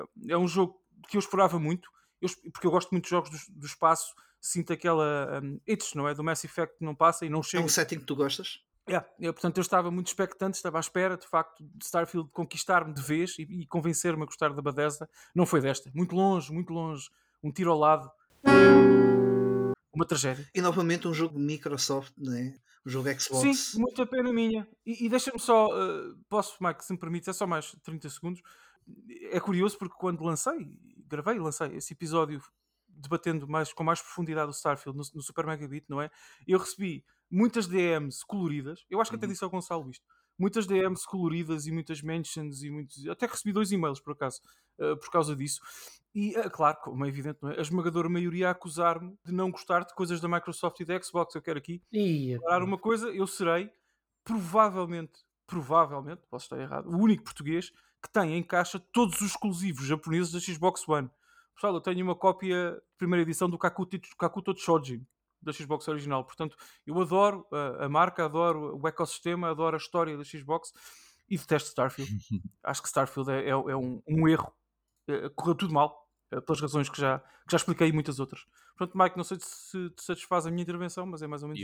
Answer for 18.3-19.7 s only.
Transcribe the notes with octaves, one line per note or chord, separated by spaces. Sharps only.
B2 G3 C#4 D4 G4